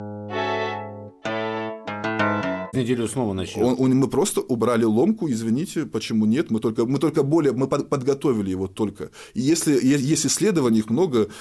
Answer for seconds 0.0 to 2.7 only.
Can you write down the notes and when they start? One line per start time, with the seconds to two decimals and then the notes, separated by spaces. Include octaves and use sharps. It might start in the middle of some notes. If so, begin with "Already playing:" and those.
Already playing: G#2
0.32 C#4 F#4 A4 E5 G#5
1.25 A2 E4 A4 C#5
1.87 G#2
2.04 A2
2.19 G#2 E4 B4 E5 A5
2.43 F#2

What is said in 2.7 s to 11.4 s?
через неделю снова начнет. Он, он, мы просто убрали ломку, извините, почему нет, мы только, мы только более, мы подготовили его только. И если есть исследований их много,